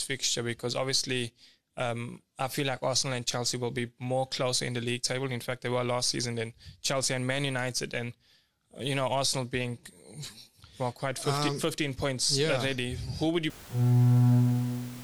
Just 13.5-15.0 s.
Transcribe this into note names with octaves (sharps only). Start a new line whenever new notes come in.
B2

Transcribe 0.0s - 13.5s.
fixture? Because obviously, um, I feel like Arsenal and Chelsea will be more closer in the league table. In fact, they were last season than Chelsea and Man United, and you know Arsenal being well, quite 15, um, 15 points yeah. already. Who would you